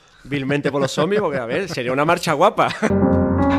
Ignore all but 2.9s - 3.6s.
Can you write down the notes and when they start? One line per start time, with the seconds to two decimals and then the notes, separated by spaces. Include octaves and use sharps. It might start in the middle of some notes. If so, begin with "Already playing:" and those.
Already playing: F#1 G3
3.02 F2
3.38 C#4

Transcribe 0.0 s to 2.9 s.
vilmente por los zombies, porque, a ver, sería una marcha guapa.